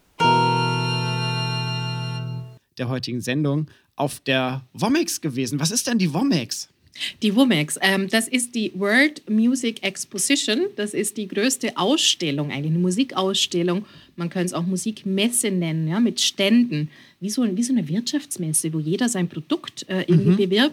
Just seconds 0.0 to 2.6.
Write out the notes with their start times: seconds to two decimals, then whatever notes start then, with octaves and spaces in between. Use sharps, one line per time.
0.20 B2 E3 A3 A#4 F6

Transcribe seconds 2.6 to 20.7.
der heutigen Sendung, auf der Womex gewesen. Was ist denn die Womex? Die WOMEX, ähm, das ist die World Music Exposition. Das ist die größte Ausstellung, eigentlich eine Musikausstellung. Man könnte es auch Musikmesse nennen, ja, mit Ständen. Wie so, wie so eine Wirtschaftsmesse, wo jeder sein Produkt äh, irgendwie bewirbt.